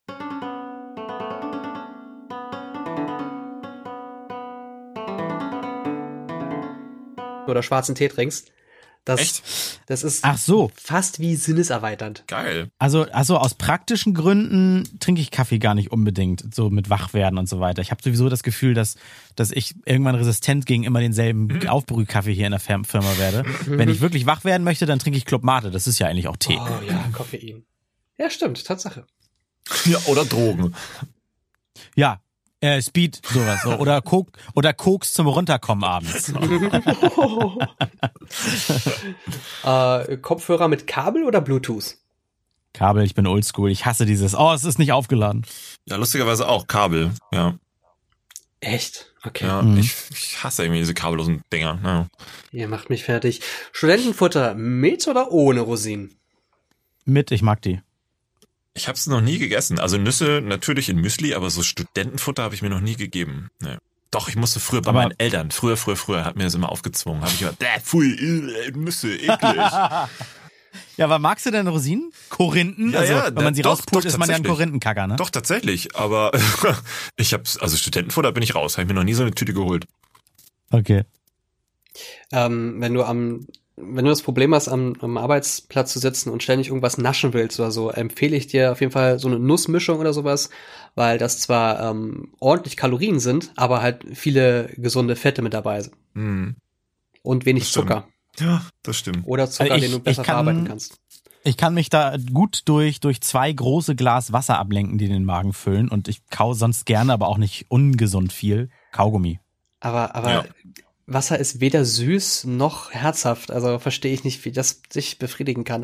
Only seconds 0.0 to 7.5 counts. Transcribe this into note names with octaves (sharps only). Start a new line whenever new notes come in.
C#4
D4
C#4
B3
A3
B3
A3
C#4
D4
C#4
D4
C#4
B3
C#4
D4
E3
D3
B3
C#4
C#4
B3
B3
A3
G3
E3
D4
C#4
B3
B3
D3
E3
C#3
D3
C#4
B3